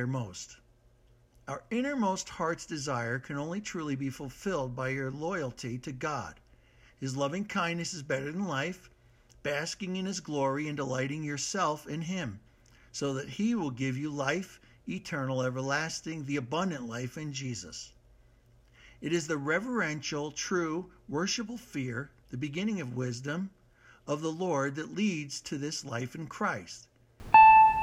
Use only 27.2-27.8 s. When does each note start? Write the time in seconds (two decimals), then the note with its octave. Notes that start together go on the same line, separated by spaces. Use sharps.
27.34 A5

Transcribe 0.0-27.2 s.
most. Our innermost heart's desire can only truly be fulfilled by your loyalty to God. His loving kindness is better than life, basking in His glory and delighting yourself in Him, so that He will give you life, eternal, everlasting, the abundant life in Jesus. It is the reverential, true, worshipful fear, the beginning of wisdom, of the Lord that leads to this life in Christ.